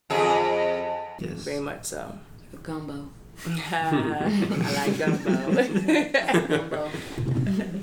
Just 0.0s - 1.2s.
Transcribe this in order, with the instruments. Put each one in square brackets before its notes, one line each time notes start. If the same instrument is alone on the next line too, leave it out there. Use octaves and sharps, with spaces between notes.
[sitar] F2 G#4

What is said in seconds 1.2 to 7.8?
Yes. very much so. a gumbo. I like gumbo. gumbo.